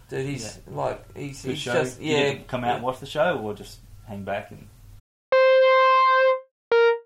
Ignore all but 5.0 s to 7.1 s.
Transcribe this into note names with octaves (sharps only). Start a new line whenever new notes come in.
C5
A#4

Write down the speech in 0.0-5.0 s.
dude. He's like he's, he's just yeah. come out and watch the show, or just hang back and.